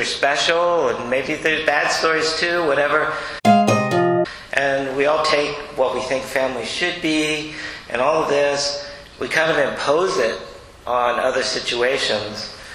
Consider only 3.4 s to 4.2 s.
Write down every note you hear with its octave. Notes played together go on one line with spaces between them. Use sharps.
G#3 F5
C3 D#5
F3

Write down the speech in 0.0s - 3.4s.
are special and maybe there's bad stories too, whatever.